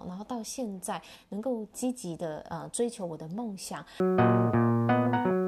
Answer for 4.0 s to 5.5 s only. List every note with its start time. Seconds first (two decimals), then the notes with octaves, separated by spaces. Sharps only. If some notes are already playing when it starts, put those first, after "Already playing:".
Already playing: F#3
4.18 A#2 D#5 F#5
4.53 A#2
4.89 B3 D#5 F#5
5.13 F#5 A#5
5.25 F#3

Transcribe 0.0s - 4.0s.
然后到现在能够积极的呃追求我的梦想，